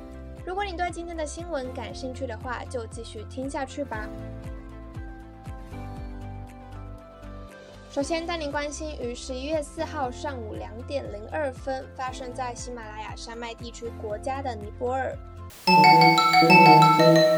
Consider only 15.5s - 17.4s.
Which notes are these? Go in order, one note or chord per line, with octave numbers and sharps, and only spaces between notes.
F#3 A5
D#3
F#5
E3
F#5
E6
F#5
E3
F#3 A5
E3
D#3 F#5
E6
E3 D#5
D#5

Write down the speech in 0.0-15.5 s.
如果你对今天的新闻感兴趣的话，就继续听下去吧。首先带您关心于十一月四号上午两点零二分发生在喜马拉雅山脉地区国家的尼泊尔，